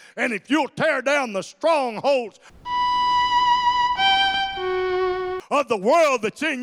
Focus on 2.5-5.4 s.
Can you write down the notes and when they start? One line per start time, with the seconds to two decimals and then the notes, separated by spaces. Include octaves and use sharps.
2.69 B5
3.98 G5
4.58 F#4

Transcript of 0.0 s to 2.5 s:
And if you'll tear down the strongholds